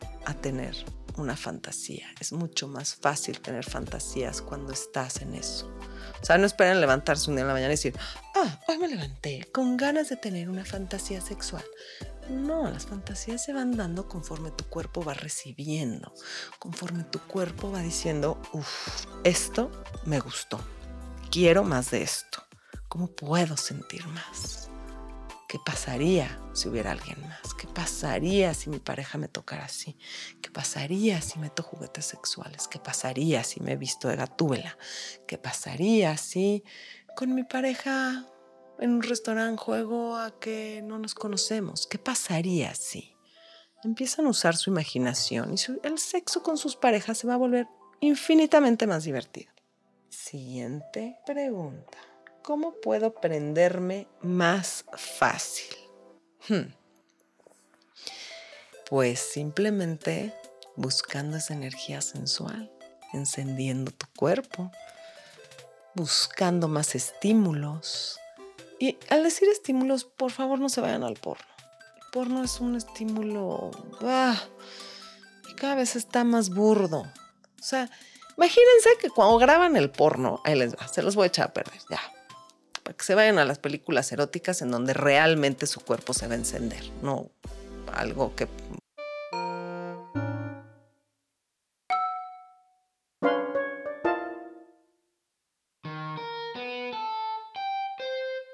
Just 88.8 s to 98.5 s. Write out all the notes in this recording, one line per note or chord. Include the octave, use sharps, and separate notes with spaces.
D5
F3 A#4 A#5
A2 C#4 D4 F6
F#5 E6
C#4 D4 B4 C#5 F5 C6
C#5
D5
E4 F4 A#4 D#5 F5 A5
D#3
A#4
B3
A4
G5
C5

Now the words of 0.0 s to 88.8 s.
a tener una fantasía. Es mucho más fácil tener fantasías cuando estás en eso. O sea, no esperen levantarse un día en la mañana y decir, ah, hoy me levanté con ganas de tener una fantasía sexual. No, las fantasías se van dando conforme tu cuerpo va recibiendo, conforme tu cuerpo va diciendo, uff, esto me gustó, quiero más de esto, ¿cómo puedo sentir más? ¿Qué pasaría si hubiera alguien más? ¿Qué pasaría si mi pareja me tocara así? ¿Qué pasaría si meto juguetes sexuales? ¿Qué pasaría si me he visto de gatúbela? ¿Qué pasaría si con mi pareja en un restaurante juego a que no nos conocemos? ¿Qué pasaría si? Empiezan a usar su imaginación y el sexo con sus parejas se va a volver infinitamente más divertido. Siguiente pregunta. ¿Cómo puedo prenderme más fácil? Hmm. Pues simplemente buscando esa energía sensual, encendiendo tu cuerpo. buscando más estímulos. Y al decir estímulos, por favor no se vayan al porno. El porno es un estímulo ah, y cada vez está más burdo. O sea, imagínense que cuando graban el porno, ahí les va, se los voy a echar a perder, ya. Para que se vayan a las películas eróticas en donde realmente su cuerpo se va a encender, no algo que,